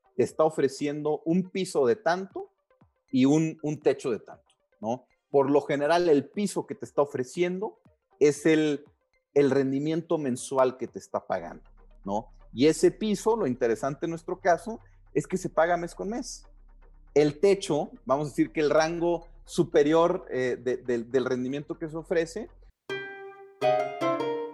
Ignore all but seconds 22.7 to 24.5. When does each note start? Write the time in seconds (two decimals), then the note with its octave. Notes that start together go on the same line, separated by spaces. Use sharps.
22.89 G4
23.61 G4 G#4 D#5 F#5
23.79 F5
24.01 D4 E4 C5
24.20 A#4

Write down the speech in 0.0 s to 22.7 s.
te está ofreciendo un piso de tanto y un, un techo de tanto, ¿no? Por lo general, el piso que te está ofreciendo es el, el rendimiento mensual que te está pagando, ¿no? Y ese piso, lo interesante en nuestro caso, es que se paga mes con mes. El techo, vamos a decir que el rango superior eh, del rendimiento que se ofrece,